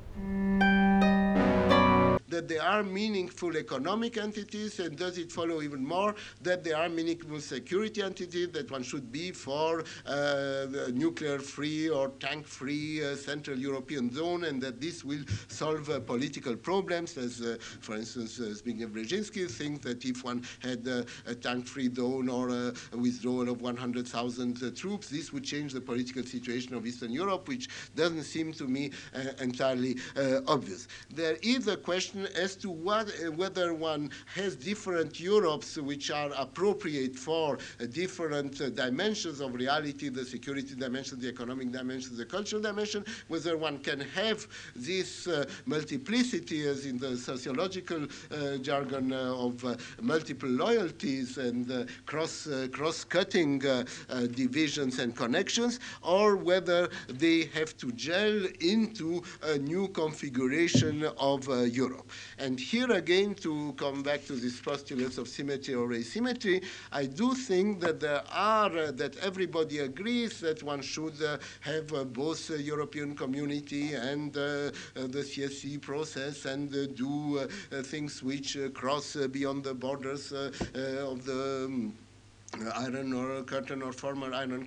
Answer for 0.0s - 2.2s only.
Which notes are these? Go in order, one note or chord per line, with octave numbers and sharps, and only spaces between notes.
G3
G5
D#5
F#2 B2
C#4 D5 B5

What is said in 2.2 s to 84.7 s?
that there are meaningful economic entities, and does it follow even more that there are meaningful security entities that one should be for uh, nuclear-free or tank-free uh, Central European zone, and that this will solve uh, political problems, as, for instance, uh, Zbigniew Brzezinski thinks that if one had a tank-free zone or a, a, withdrawal of 100,000 troops, this would change the political situation of Eastern Europe, which doesn't seem to me entirely obvious. There is a question as to what, whether one has different Europes which are appropriate for different dimensions of reality, the security dimension, the economic dimension, the cultural dimension, whether one can have this uh, multiplicity, as in the sociological uh, jargon uh, of uh, multiple loyalties and uh, cross cross-cutting divisions and connections, or whether they have to gel into a new configuration of uh, Europe. And here again, to come back to these postulates of symmetry or asymmetry, I do think that there are uh, that everybody agrees that one should uh, have both the European community and uh, the CSC process and uh, do uh, things which cross beyond the borders of the um, Iron or Curtain or former Iron